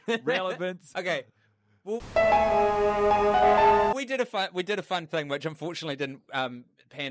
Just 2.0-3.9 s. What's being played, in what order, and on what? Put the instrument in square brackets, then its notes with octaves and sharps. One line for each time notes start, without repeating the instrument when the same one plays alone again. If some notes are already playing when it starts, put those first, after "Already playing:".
[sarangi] A3 [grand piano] E5
[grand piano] G#5
[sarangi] G#3
[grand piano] G#5
F#5
[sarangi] G#3 [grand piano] E5
[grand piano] A5